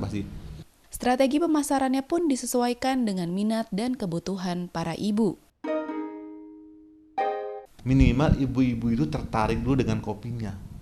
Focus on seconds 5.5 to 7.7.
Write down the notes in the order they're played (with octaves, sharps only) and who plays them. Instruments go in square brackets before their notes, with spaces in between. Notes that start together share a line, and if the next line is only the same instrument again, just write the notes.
[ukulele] D#4 A#4 D#5
D#4 G#4
G#4 C5 D#5 G5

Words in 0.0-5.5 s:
pasti. Strategi pemasarannya pun disesuaikan dengan minat dan kebutuhan para ibu.